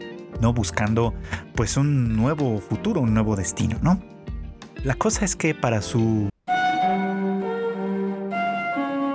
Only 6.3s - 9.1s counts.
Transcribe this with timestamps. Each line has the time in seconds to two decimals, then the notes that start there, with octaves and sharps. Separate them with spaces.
6.50 F#5
6.87 G3
7.45 A#4
7.77 G3
8.32 F5
8.73 C#4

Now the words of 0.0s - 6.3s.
¿no? Buscando pues un nuevo futuro, un nuevo destino, ¿no? La cosa es que para su